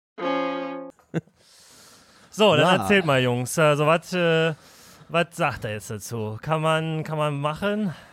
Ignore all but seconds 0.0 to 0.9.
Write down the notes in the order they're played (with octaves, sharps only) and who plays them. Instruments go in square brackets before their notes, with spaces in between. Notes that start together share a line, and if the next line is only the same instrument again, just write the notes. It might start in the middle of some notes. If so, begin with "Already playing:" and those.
[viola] F3 C#4